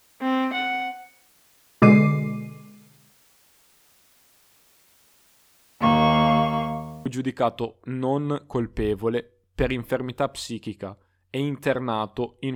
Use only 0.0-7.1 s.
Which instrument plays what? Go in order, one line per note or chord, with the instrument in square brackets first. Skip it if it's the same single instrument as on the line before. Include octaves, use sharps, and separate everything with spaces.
[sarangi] C4
F#5
[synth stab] B2 D3 G#3 D6 C7 D#7
[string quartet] D#2 A#3 C#6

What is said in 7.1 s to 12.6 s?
giudicato non colpevole per infermità psichica e internato in